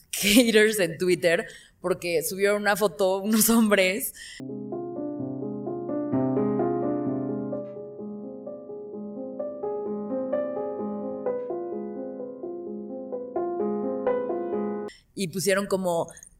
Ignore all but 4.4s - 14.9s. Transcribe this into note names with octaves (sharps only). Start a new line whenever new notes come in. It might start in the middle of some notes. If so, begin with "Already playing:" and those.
Already playing: C3 D4
G#3
F4
D4
C3
G#3
F4
D4
C3
G#3
F4
D4
C3
G#3
D5
G#4
G#3
C4
D5
G#4
G#3
C4
D5
G#4
G#3
C4
D5
G#4
G#3
C4
B4
F4
G#3
C4
B4
F4
G#3
C4
B4
F4
G#3
C4
B4
F4
G#3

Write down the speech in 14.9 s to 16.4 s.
y pusieron como,